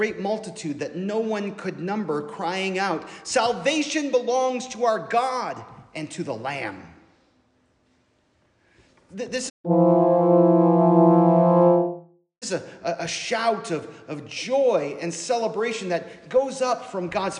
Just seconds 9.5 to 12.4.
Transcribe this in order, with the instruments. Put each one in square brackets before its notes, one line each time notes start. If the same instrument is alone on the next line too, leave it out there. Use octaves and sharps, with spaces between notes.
[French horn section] E3 F3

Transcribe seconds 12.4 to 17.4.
is a, a shout of, of joy and celebration that goes up from God's